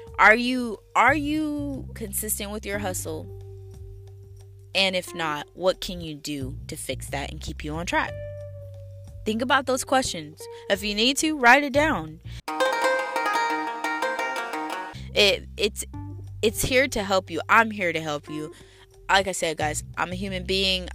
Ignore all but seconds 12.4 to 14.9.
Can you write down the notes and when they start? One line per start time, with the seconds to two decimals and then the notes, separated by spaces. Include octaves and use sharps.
12.48 D#3
12.60 C5
12.65 G#3
12.72 A#4
12.82 C#3 C5
12.99 G#3
13.16 D#3 A#4
13.26 G#4
13.33 G#3 A#4
13.50 D#3
13.67 A#3
13.84 D#3 A#4
14.02 A#3 C5
14.19 C3 A#4
14.36 F#3 A#3
14.53 D#3
14.70 F#3 A#3